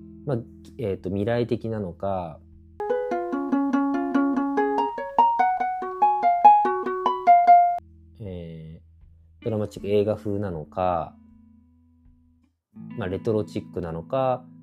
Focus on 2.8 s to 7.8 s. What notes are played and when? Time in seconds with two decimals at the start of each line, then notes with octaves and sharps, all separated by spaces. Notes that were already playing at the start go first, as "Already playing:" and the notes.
Already playing: G#4
2.90 B4
3.11 F4
3.32 C#4
3.52 C#4
3.73 C#4
3.94 F4
4.14 C#4
4.36 C#4
4.57 G#4
4.78 A#5
4.98 C#5
5.18 A#5
5.39 F#5
5.60 F#5
5.82 F#4
6.02 G#5
6.23 F5
6.45 G#5
6.65 F#4
6.86 F#4
7.06 B5
7.27 F5
7.47 F5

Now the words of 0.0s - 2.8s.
まあ、え、ー、と、未来的なのか、